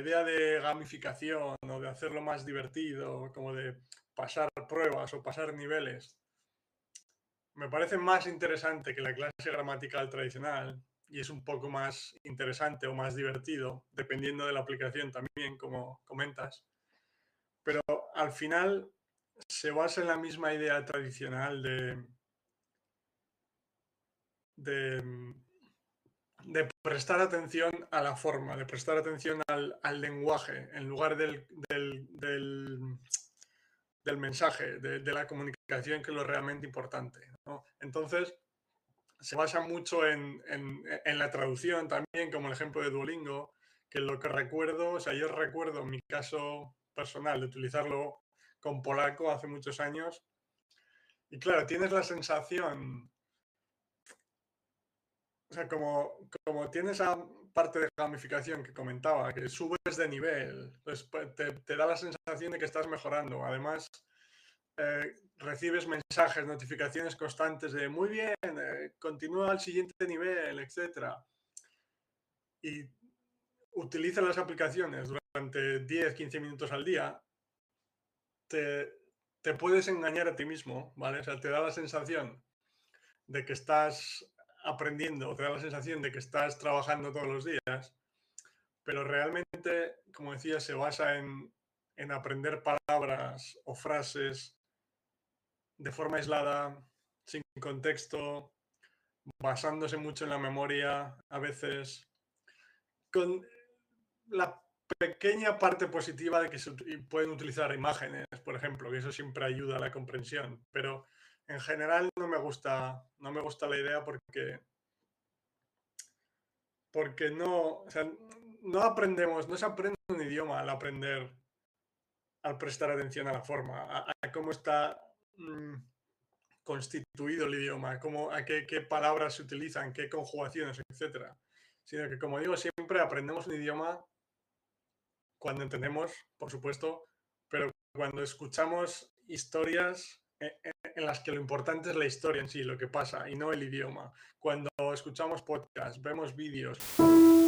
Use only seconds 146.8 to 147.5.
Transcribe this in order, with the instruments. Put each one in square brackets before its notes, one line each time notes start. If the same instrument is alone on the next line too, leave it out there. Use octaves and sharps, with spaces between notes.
[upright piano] E4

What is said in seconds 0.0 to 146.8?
idea de gamificación o de hacerlo más divertido, como de pasar pruebas o pasar niveles, me parece más interesante que la clase gramatical tradicional y es un poco más interesante o más divertido, dependiendo de la aplicación también, como comentas. Pero al final se basa en la misma idea tradicional de, de, prestar atención a la forma, de prestar atención al, lenguaje, en lugar del, del mensaje, de, la comunicación, que es lo realmente importante. Entonces, se basa mucho en, la traducción también, como el ejemplo de Duolingo, que lo que recuerdo, o sea, yo recuerdo mi caso personal de utilizarlo con polaco hace muchos años. Y claro, tienes la sensación, o sea, como, como tienes esa parte de gamificación que comentaba, que subes de nivel, pues, pues te, da la sensación de que estás mejorando. Además, eh, recibes mensajes, notificaciones constantes de muy bien, eh, continúa al siguiente nivel, etc. Y utiliza las aplicaciones durante 10, 15 minutos al día, te, te puedes engañar a ti mismo, ¿vale? O sea, te da la sensación de que estás aprendiendo, te da la sensación de que estás trabajando todos los días, pero realmente, como decía, se basa en, aprender palabras o frases de forma aislada, sin contexto, basándose mucho en la memoria, a veces, con la pequeña parte positiva de que se pueden utilizar imágenes, por ejemplo, que eso siempre ayuda a la comprensión, pero en general no me gusta, no me gusta la idea porque, porque no, no aprendemos, no se aprende un idioma al aprender, al prestar atención a la forma, a, cómo está mm, constituido el idioma, cómo, a qué, qué, palabras se utilizan, qué conjugaciones, etc. Sino que, como digo, siempre aprendemos un idioma cuando entendemos, por supuesto, pero cuando escuchamos historias en las que lo importante es la historia en sí, lo que pasa, y no el idioma. Cuando escuchamos podcasts, vemos vídeos,